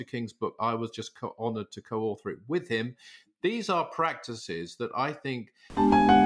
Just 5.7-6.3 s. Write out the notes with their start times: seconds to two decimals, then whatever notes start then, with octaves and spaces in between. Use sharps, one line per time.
5.77 G#3 B3 D4 G4 A5
5.92 G#5
6.09 F#5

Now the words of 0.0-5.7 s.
King's book. I was just co- honored to co author it with him. These are practices that I think